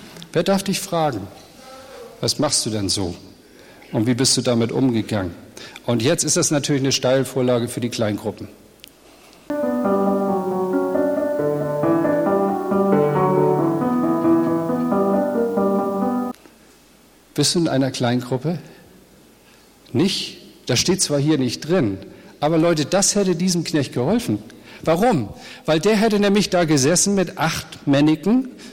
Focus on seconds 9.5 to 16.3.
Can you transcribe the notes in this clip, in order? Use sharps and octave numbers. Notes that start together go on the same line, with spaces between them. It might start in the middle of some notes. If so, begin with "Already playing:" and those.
Already playing: D4
B3
G3
G3
F#3
F#3
C#4
D4
D4
D3
D4
E3
D4
G3
F#4
G3
D3
F#3
D3
E3
B3
E3
E3
E3
B3
G3
D4
A#3
G3
G3
B3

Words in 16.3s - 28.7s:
Bist du in einer Kleingruppe? Nicht? Das steht zwar hier nicht drin, aber Leute, das hätte diesem Knecht geholfen. Warum? Weil der hätte nämlich da gesessen mit acht Männigen